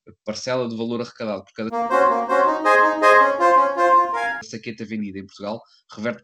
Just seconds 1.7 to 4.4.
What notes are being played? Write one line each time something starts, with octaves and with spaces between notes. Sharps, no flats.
A#3
C#4 F#4 C5
A#3
C#4 F#4 C5
D#4
G#4 C5 D#5 G#5
D#4
G#4 C5 D#5 G#5
C#4
F4 C5
C#4
F4 C5
F4
A#4 F5 G#5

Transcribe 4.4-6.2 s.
saqueta vendida em Portugal reverte